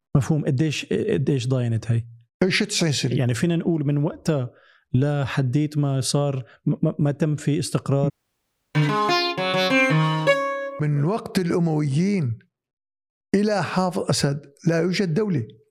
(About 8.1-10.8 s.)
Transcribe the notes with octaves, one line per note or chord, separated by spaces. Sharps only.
D3
G#3
F4
F#3
F#3
C4
D#3
C#5